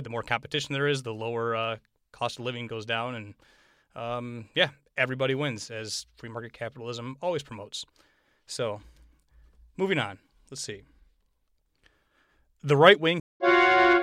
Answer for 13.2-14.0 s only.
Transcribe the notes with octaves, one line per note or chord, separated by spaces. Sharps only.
F4 F#4 C#5 F5 F#5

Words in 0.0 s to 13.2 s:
the more competition there is, the lower uh, cost of living goes down, and um, yeah, everybody wins, as free market capitalism always promotes. So, moving on. Let's see. The right wing